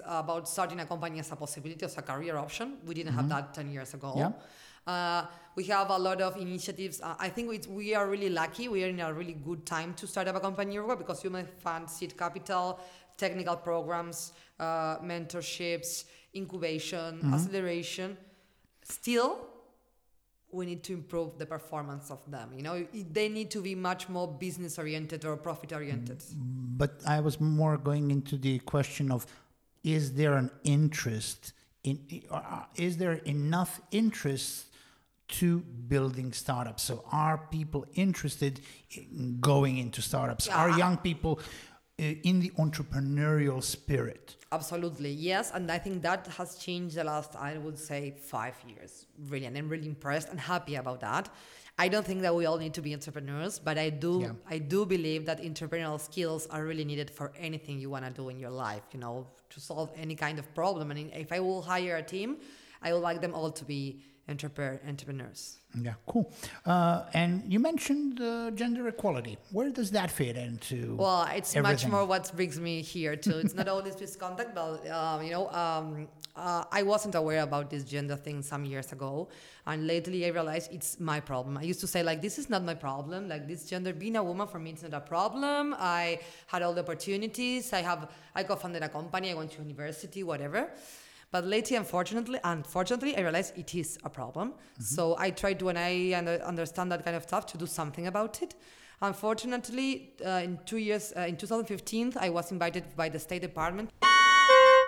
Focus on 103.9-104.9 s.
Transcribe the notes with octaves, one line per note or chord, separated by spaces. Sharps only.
C#6 F#6 A#6
C5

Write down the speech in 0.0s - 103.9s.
about starting a company as a possibility, as a career option. We didn't mm-hmm. have that 10 years ago. Yeah. Uh, we have a lot of initiatives. Uh, I think we, we are really lucky. We are in a really good time to start up a company in Uruguay because you may fund seed capital, technical programs, uh, mentorships, incubation, mm-hmm. acceleration. Still, we need to improve the performance of them. You know, they need to be much more business oriented or profit oriented. But I was more going into the question of is there an interest in, uh, is there enough interest to building startups? So are people interested in going into startups? Yeah. Are young people in the entrepreneurial spirit? Absolutely, yes. And I think that has changed the last, I would say, five years, really. And I'm really impressed and happy about that. I don't think that we all need to be entrepreneurs, but I do yeah. I do believe that entrepreneurial skills are really needed for anything you want to do in your life, you know, to solve any kind of problem. And if I will hire a team, I would like them all to be entrepreneurs. Yeah, cool. Uh, and you mentioned uh, gender equality. Where does that fit into? Well, it's everything? much more what brings me here too. It's not only Swisscontact, but um, you know, um, uh, I wasn't aware about this gender thing some years ago, and lately I realized it's my problem. I used to say like, this is not my problem. Like this gender, being a woman for me, it's not a problem. I had all the opportunities. I have, I co-founded a company. I went to university, whatever. But lately, unfortunately, unfortunately, I realized it is a problem. Mm-hmm. So I tried when I understand that kind of stuff to do something about it. Unfortunately, uh, in two years, uh, in 2015, I was invited by the State Department